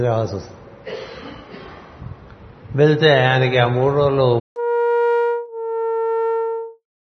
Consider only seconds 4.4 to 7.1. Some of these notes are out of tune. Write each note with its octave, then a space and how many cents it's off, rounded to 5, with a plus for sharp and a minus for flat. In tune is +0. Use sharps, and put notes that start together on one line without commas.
A#4 +25
A#4 -45